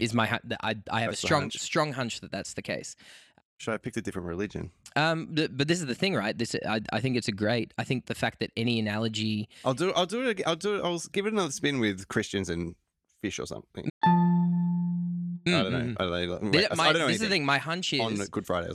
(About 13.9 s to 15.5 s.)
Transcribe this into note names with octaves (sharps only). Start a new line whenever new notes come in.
F3 A5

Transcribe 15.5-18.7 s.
I don't know. Mhm. I don't know. Th- I don't know this is the thing my hunch is on Good Friday.